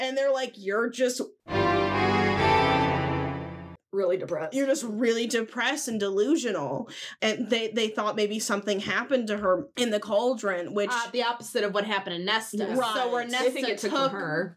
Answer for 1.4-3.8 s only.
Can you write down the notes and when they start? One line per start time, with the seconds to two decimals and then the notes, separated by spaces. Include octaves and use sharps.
1.50 G1 G2 E3 G3 F4 G4
1.93 F#4 G#4
2.36 F2 C#3 E3 G4 A4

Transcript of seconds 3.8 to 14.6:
really depressed. you're just really depressed and delusional and they they thought maybe something happened to her in the cauldron which uh, the opposite of what happened to Nesta. Right. So where They Nesta think it took took, from her.